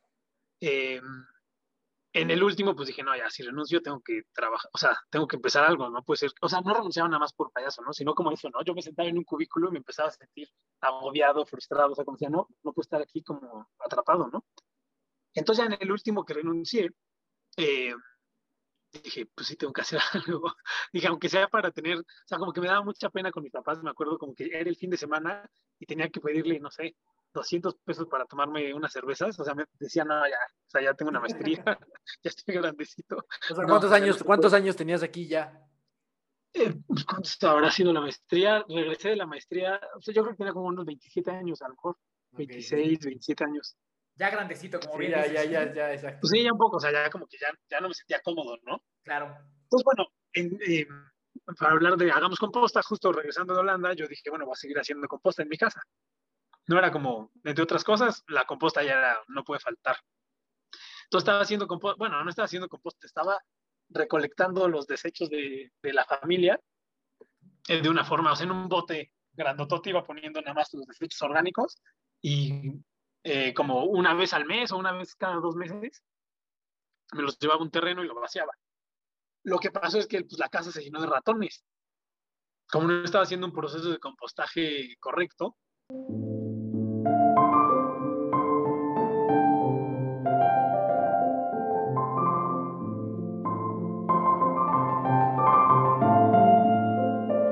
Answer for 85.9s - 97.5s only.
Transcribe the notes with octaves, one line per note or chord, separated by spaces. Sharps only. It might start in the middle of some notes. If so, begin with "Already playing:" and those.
Already playing: C4
A2
A2
A2
D3 F5
F5
D3 C6
D6
C4
D3
D3 C6
D3 A5
A3 A5
D3 G5
C3
C3
C3 F5
G5
C4 F5
D5
C4 F5
G5
F5
C4
A3 G5
G5
A5
C3
C6
F3 D6
C6
D6
C4
A2
F3
A2 C6
F3
F3 C6
C6
C4 C6
D6
A5
C3 C6
A5
C3 G5
A5
C4 D6
C6
D6
C3 C6
A5
A2 F5
G3 F5
A2
C4
C4 D5